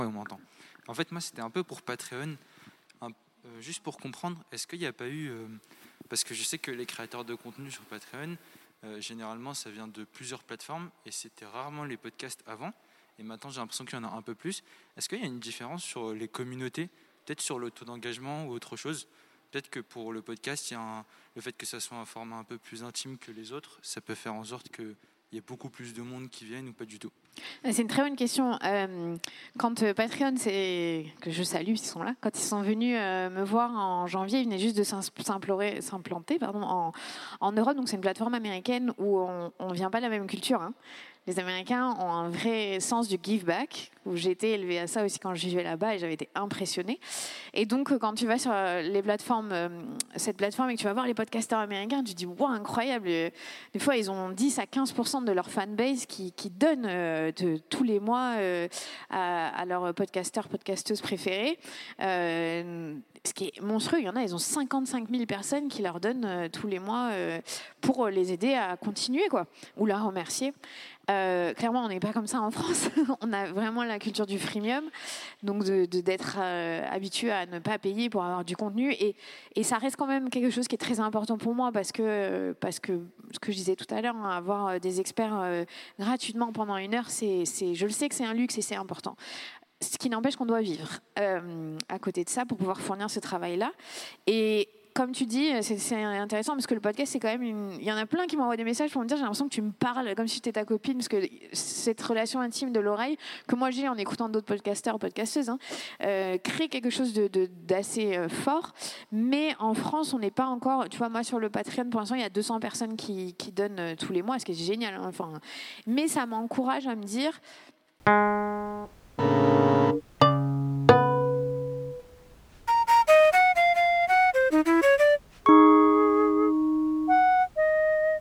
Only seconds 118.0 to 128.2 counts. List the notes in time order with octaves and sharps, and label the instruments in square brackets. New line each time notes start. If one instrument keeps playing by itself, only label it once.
[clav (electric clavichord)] G#3
[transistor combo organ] A2 A#3 B3 [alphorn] C#3 [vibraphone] D4 A#4
[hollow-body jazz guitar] C#3 [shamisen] D5
[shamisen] B3 [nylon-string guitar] B4
[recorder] A#5
A#5
D#5
F#5
F5
F5
F#5
C5
D#4
E4
C#5
D5
[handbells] D#4 C#6 [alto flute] G#4
[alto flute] F#5
D#5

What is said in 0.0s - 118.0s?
Ouais, on m'entend. En fait, moi, c'était un peu pour Patreon. juste pour comprendre, est-ce qu'il n'y a pas eu... parce que je sais que les créateurs de contenu sur Patreon, généralement, ça vient de plusieurs plateformes et c'était rarement les podcasts avant. Et maintenant, j'ai l'impression qu'il y en a un peu plus. Est-ce qu'il y a une différence sur les communautés, peut-être sur le taux d'engagement ou autre chose? Peut-être que pour le podcast, il y a le fait que ça soit un format un peu plus intime que les autres, ça peut faire en sorte qu'il y ait beaucoup plus de monde qui viennent ou pas du tout? C'est une très bonne question. Euh, quand euh, Patreon, que je salue, ils sont là. Quand ils sont venus euh, me voir en janvier, ils venaient juste de s'implanter, en, Europe. Donc c'est une plateforme américaine où on, on vient pas de la même culture. Hein les Américains ont un vrai sens du give back, où j'ai été élevée à ça aussi quand je vivais là-bas et j'avais été impressionnée. Et donc, quand tu vas sur les plateformes, euh, cette plateforme et que tu vas voir les podcasteurs américains, tu te dis, wow, incroyable. Des fois, ils ont 10 à 15% de leur fanbase qui, qui donnent euh, tous les mois euh, à, leurs podcasteurs, podcasteuses préférés. Euh, ce qui est monstrueux, il y en a, ils ont 55 000 personnes qui leur donnent tous les mois pour les aider à continuer, quoi, ou la remercier. Euh, clairement, on n'est pas comme ça en France. on a vraiment la culture du freemium, donc d'être euh, habitué à ne pas payer pour avoir du contenu. Et, ça reste quand même quelque chose qui est très important pour moi parce que, parce que ce que je disais tout à l'heure, hein, avoir des experts euh, gratuitement pendant une heure, c'est, je le sais que c'est un luxe et c'est important ce qui n'empêche qu'on doit vivre euh, à côté de ça pour pouvoir fournir ce travail-là. Et comme tu dis, c'est intéressant parce que le podcast, c'est quand même une... Il y en a plein qui m'envoient des messages pour me dire j'ai l'impression que tu me parles comme si tu étais ta copine, parce que cette relation intime de l'oreille, que moi j'ai en écoutant d'autres podcasteurs, podcasteuses, hein, euh, crée quelque chose d'assez euh, fort. Mais en France, on n'est pas encore. Tu vois, moi sur le Patreon, pour l'instant, il y a 200 personnes qui, qui donnent euh, tous les mois, ce qui est génial. Hein, enfin, mais ça m'encourage à me dire